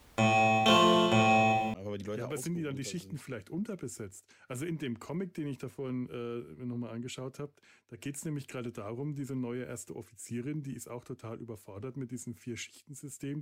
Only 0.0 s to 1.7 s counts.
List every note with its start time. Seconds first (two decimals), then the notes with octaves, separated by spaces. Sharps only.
0.18 A2
0.66 F3 A3
1.12 A2